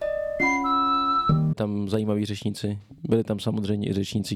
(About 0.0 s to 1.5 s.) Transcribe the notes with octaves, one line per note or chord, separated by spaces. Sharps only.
D5 D#5
C#4 F4 F#5 B5 C7
E6
D#3 G3 A#3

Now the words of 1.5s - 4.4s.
tam zajímaví řečníci, byli tam samozřejmě i řečníci,